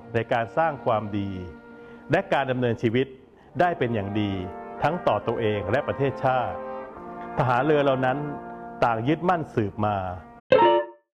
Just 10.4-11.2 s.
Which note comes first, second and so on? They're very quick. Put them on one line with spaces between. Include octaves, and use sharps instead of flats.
C5 A4 A#5 F4 D5